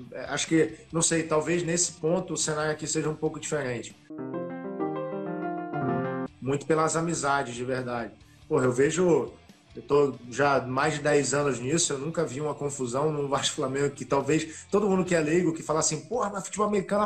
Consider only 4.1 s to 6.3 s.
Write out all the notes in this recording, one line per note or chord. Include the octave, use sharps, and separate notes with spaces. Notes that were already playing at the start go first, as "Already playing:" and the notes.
Already playing: D#3
C3
F3 C5
C4
G3
D#3 G4
C5
G3
F3
F4
F4
D3 F4
C3
A#2 F3
C3
C4